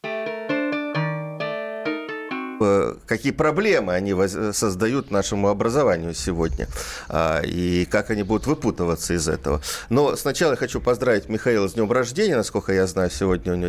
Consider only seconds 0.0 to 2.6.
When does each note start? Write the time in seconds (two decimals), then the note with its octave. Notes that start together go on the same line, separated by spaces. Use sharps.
0.04 A3 G4
0.26 A#4
0.49 D4 C5
0.72 D5
0.95 D#3 D5
1.40 A3 D5
1.85 D#4 A#4
2.09 A4
2.31 C4 F#4